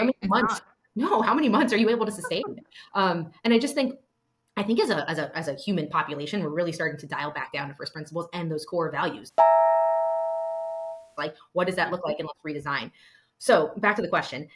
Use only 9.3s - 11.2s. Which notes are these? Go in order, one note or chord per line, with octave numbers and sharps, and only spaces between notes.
E5 G#5 A#5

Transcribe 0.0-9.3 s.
how many it's months? Not. No, how many months are you able to sustain? um, and I just think I think as a, as a as a human population, we're really starting to dial back down to first principles and those core values.